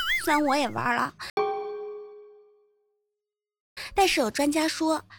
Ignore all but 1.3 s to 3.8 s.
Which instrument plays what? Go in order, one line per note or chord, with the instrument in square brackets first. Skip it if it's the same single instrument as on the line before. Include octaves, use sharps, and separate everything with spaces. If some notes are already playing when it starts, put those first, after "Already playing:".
[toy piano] G#4 C#6 [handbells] G5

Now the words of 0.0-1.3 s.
虽然我也玩了，